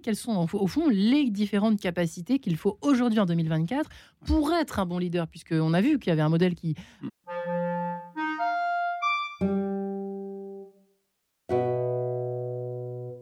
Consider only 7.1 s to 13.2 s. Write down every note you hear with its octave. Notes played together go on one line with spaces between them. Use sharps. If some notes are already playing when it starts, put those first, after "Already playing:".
F3
F3
D#4
F5
D6
G3
B2 F#4 E5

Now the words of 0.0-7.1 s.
Quelles sont au fond les différentes capacités qu'il faut aujourd'hui en 2024 pour être un bon leader, puisqu'on a vu qu'il y avait un modèle qui, mm.